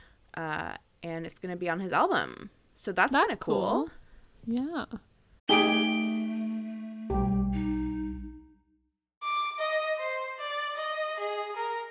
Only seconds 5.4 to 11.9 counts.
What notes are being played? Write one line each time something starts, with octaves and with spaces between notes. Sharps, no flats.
A3 D#4 G4 G#4 D7 G7
B1 G3 G4
D#4
D6
D#5
C5
D5
D#5
G#4
A#4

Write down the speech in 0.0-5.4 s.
uh, and it's going to be on his album. So that's, That's kind of cool. cool. Yeah.